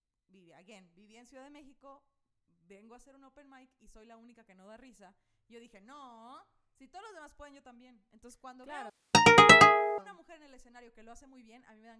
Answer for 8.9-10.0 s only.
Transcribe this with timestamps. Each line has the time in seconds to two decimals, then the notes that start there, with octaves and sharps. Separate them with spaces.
9.15 A#5
9.26 A#4
9.38 G#4
9.49 E5
9.61 G#4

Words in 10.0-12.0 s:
a una mujer en el escenario que lo hace muy bien, a mí me dan